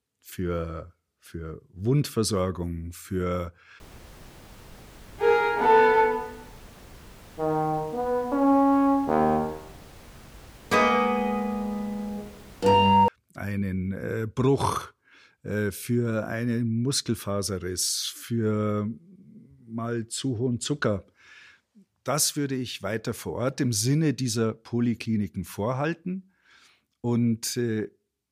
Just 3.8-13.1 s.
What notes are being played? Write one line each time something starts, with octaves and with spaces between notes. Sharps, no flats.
G#4 A#4
B3 A4
D#3
B3
C#4
D#2
G#3 A#3 B3 D#5
G2 A#5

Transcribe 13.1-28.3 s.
einen äh, Bruch, äh, für einen Muskelfaserriss, für mal zu hohen Zucker, das würde ich weiter vor Ort im Sinne dieser Polikliniken vorhalten. Und äh,